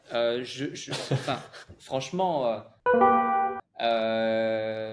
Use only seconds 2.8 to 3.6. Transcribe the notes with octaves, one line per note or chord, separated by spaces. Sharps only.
B4
A#3
G4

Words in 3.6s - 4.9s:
80,